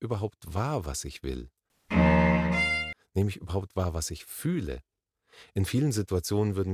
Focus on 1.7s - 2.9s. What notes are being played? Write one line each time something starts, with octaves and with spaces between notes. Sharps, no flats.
D#2 F3
F5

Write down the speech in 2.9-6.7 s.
Nehme ich überhaupt wahr, was ich fühle? In vielen Situationen würden